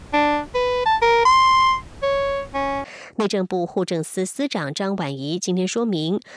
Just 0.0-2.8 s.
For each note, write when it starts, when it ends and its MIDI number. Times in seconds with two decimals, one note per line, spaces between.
0.13 0.39 62
0.55 0.82 71
0.86 0.96 81
1.02 1.23 70
1.25 1.74 84
2.02 2.42 73
2.54 2.81 61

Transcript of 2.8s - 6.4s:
内政部户政司司长张婉仪今天说明，